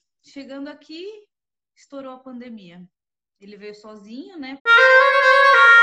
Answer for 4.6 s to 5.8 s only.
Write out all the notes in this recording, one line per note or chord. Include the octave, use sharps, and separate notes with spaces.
A#4
C5
C5
C#5
C#5
C5
C#5
C#5
A#4